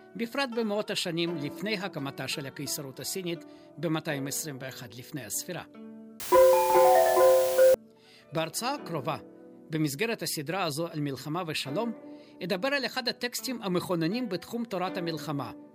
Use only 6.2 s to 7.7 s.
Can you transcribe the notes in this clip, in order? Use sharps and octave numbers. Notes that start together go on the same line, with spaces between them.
F#4 C5 B5
A5
A5
F#4 C5 G5
F#5
E5
D#5
F#4 C5
C5